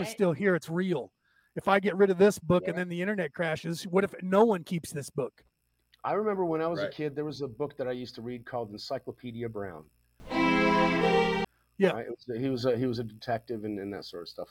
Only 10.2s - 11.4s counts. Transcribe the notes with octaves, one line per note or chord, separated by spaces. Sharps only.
C3 F3 G#3 C4 E4
G4 A#4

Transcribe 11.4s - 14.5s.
Yeah. Right? It was- he was a he was a detective and, and that sort of stuff,